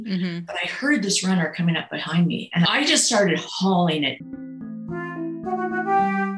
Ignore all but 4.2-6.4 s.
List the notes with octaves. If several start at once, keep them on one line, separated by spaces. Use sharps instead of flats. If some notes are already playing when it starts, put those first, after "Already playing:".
Already playing: E3 C4
C4
A3
E3 F4
E4
A3 F#4
F#4
A3 F#4
G4
G3